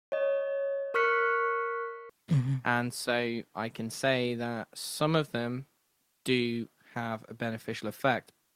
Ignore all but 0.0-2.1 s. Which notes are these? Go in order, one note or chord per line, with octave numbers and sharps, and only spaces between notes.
C#5 D#5
A#4 C#6 F6 F#6 B6 C#7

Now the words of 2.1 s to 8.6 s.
Mm-hmm. And so I can say that some of them do have a beneficial effect.